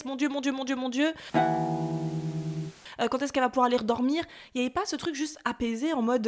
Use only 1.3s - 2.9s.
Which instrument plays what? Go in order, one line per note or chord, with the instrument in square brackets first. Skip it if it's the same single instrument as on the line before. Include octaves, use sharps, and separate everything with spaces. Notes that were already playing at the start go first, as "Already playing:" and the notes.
[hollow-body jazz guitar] D#2 E3 E4 F#5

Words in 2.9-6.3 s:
Euh, quand est-ce qu'elle va pouvoir aller dormir Il n'y avait pas ce truc juste apaisé en mode.